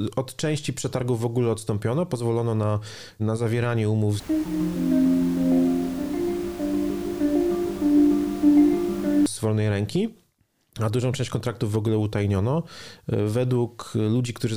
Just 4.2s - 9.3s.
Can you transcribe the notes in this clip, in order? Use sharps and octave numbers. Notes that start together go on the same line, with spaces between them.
D#4
F3
F3
C4
D#4
F3
F3
C4
F4
G3
G3
D4
F4
G3
G3
D4
F4
G3
G3
D4
F4
G3
G3
D4
F4
G3
G3
D4
F4
G3
G3
D4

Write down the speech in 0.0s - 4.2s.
od części przetargów w ogóle odstąpiono, pozwolono na, na zawieranie umów